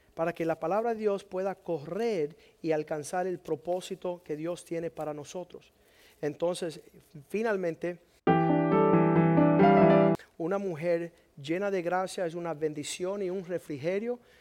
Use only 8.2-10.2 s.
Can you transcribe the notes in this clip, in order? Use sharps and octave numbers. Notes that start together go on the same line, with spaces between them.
E3 G4
D4
G3 A4
E3
E3
D4
G3 F5
E3 E5
D5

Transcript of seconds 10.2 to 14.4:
una mujer llena de gracia es una bendición y un refrigerio.